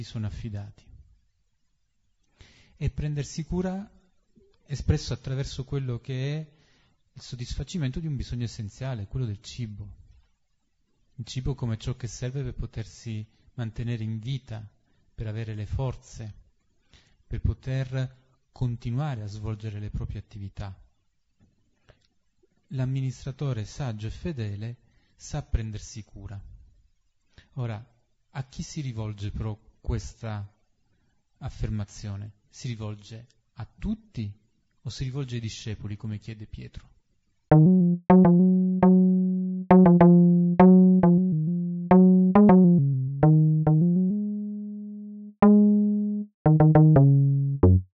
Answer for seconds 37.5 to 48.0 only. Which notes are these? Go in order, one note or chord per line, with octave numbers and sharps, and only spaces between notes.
D#3
F#3
F3
F#3
F3
F#3
F#3
F#3
F3
F3
F#3
F3
F#3
D#3
F3
F#3
G#3
F#3
F3
C#3
C3
C#3
D#3
D#3
F3
F#3
G#3
G#3
D#3
D#3
D#3
C#3
F#2